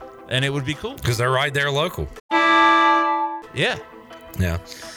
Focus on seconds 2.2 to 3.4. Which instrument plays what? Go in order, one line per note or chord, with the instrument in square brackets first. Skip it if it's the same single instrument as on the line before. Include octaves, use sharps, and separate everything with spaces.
[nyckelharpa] E4 D5 [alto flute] A5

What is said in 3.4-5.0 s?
Yeah. Yeah.